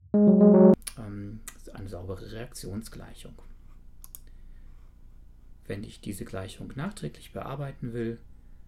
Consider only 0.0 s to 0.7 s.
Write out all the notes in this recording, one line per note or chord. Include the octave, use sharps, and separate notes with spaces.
G#3
F#3
G#3
F#3